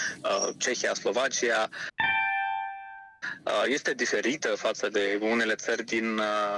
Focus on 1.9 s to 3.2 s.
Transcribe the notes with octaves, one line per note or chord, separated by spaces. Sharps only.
G5 A5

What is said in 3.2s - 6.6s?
uh, este diferită față de unele țări din